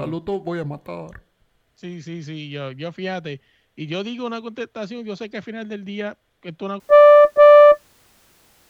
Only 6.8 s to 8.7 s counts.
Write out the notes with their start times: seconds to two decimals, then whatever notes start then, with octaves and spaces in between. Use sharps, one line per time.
6.91 D5
7.38 D5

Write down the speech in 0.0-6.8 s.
a los dos voy a matar. Sí, sí, sí, yo, yo fíjate. Y yo digo una contestación, yo sé que al final del día esto es una